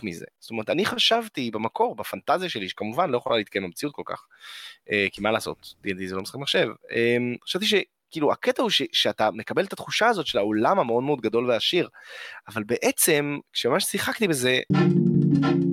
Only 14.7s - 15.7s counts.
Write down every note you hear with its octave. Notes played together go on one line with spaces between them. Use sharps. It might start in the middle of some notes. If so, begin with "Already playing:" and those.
Already playing: D3 F#3
F3
A#3
D3
C#4
F3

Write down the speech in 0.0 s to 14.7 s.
מזה. זאת אומרת, אני חשבתי במקור, בפנטזיה שלי, שכמובן לא יכולה להתקיים במציאות כל כך, אה, כי מה לעשות, D&D זה לא משחק מחשב. אה, חשבתי שכאילו הקטע הוא ש, שאתה מקבל את התחושה הזאת של העולם המאוד מאוד גדול ועשיר, אבל בעצם, כשממש שיחקתי בזה,